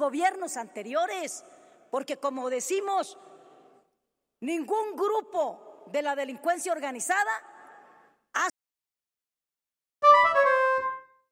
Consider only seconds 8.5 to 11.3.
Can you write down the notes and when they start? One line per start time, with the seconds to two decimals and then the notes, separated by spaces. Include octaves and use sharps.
10.03 D5
10.14 B5
10.24 E5
10.34 C#5
10.45 C5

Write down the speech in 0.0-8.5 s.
gobiernos anteriores, porque como decimos, ningún grupo de la delincuencia organizada ha